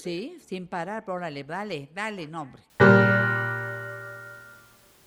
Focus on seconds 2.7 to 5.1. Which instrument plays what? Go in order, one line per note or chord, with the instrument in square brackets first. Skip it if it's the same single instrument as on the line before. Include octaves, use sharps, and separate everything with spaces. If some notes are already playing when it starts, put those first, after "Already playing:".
[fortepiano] A#2 G3 [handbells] F6 F#6 A#6